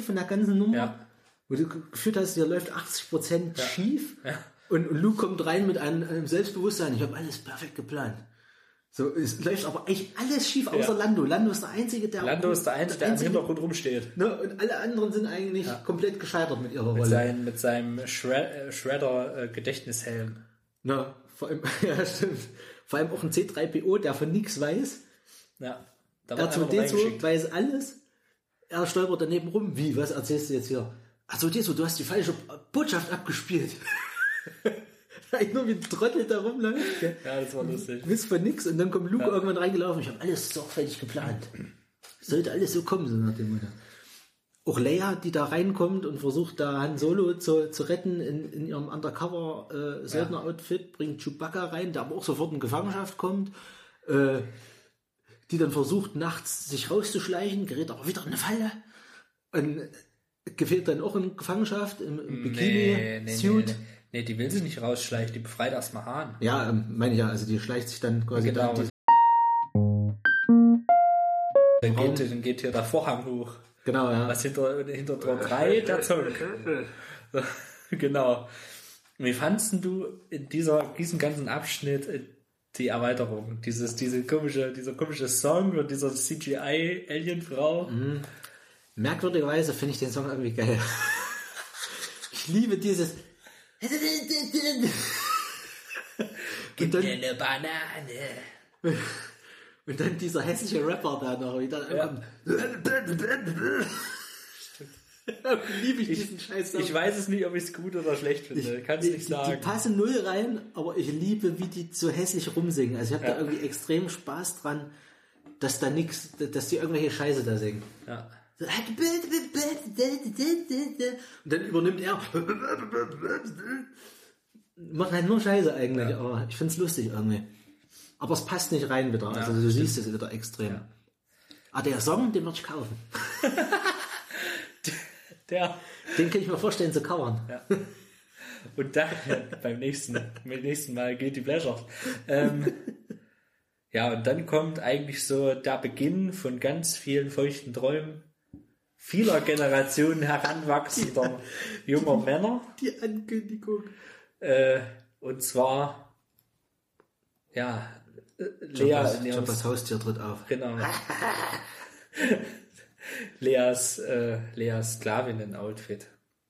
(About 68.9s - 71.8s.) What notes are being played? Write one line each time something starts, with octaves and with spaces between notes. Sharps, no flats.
A#5
G#2
G6
A#3
F5
C#5